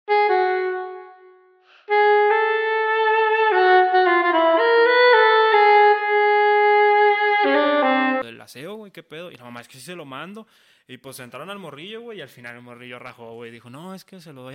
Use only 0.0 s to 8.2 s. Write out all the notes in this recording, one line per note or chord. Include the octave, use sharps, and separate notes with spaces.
G#4
F#4
G#4
A4
F#4
F#4
F4
F4
E4
A#4
B4
A4
G#4
G#4
C#4
D4
C4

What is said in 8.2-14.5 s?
del aseo, güey, qué pedo. Y la mamá, es que sí se lo mando. Y pues entraron al morrillo, güey, y al final el morrillo rajó, güey, dijo, no, es que se lo doy